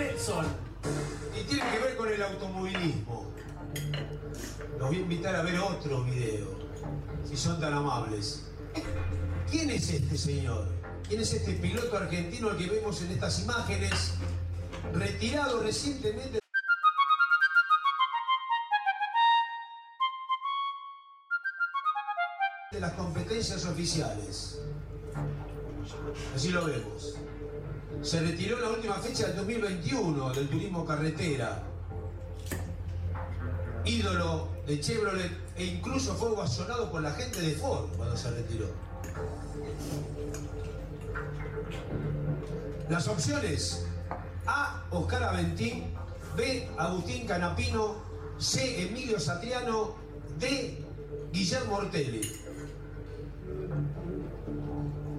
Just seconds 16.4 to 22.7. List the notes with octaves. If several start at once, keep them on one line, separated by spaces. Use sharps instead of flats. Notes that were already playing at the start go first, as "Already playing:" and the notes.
G6
F6
D#6
C#6
D#6
F6
F6
G6
F6
D#6
C#6
C6
A#5
C6
A#5
G#5
G5
G#5
A#5
C6
C6
C#6
F6
G6
F6
C#6
D#6
G#5
G#5
F5
G5